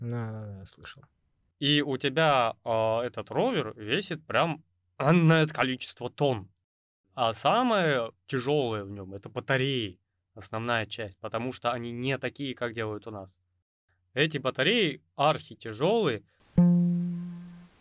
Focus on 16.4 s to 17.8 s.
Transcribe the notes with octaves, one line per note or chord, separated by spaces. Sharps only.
F3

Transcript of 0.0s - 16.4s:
Да, да, да, слышал. И у тебя э, этот ровер весит прям энное количество тонн. А самое тяжелое в нем это батареи, основная часть, потому что они не такие, как делают у нас. Эти батареи архи тяжелые,